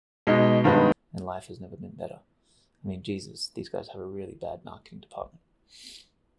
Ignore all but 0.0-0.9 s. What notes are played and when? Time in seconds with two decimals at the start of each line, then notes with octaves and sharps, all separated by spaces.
0.27 B2 G#3 D#4
0.64 G2 D#3 G#3 B3